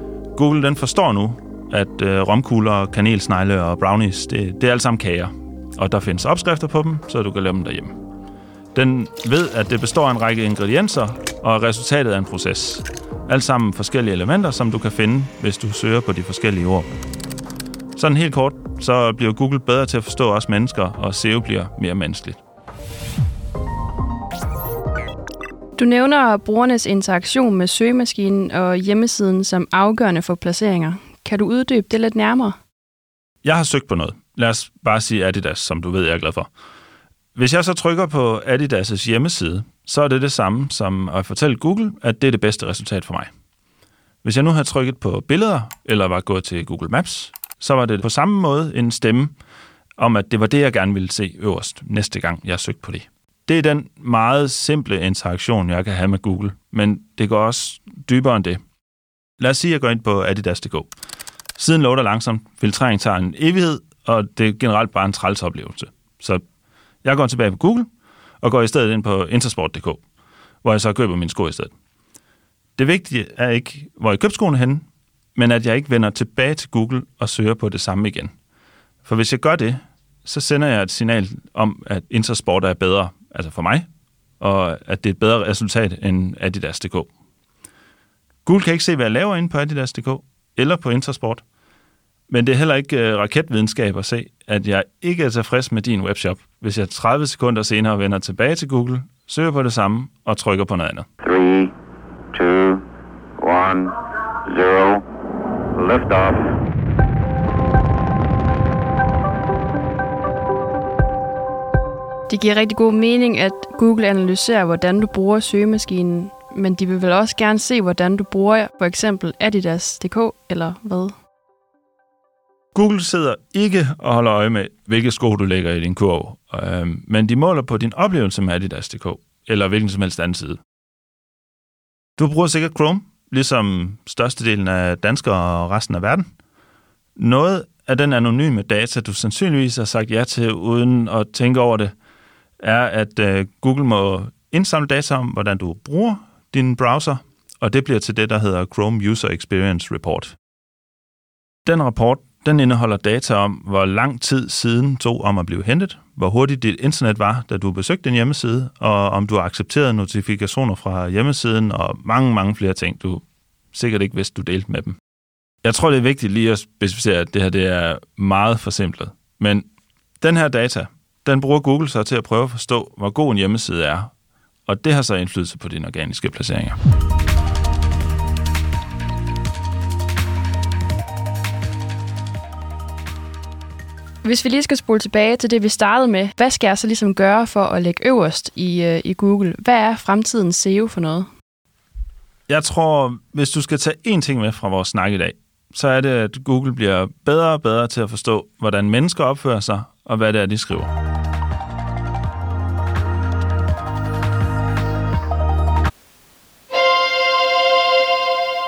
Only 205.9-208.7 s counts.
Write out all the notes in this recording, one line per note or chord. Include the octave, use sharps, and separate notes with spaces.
C5 F5 C6